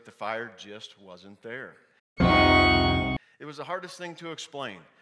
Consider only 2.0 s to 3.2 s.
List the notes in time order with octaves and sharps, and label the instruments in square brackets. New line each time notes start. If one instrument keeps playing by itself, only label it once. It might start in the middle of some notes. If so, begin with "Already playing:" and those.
[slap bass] C2 F2 F3 [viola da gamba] C3 D#4 [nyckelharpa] F#5 C#6